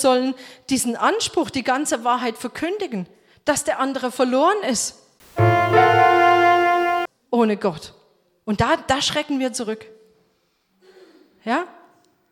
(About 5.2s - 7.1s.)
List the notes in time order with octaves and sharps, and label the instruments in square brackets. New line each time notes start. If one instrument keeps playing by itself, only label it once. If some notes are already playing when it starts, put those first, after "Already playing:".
[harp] A2 [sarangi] F4
[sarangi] F4 [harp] A4 A#4 F#5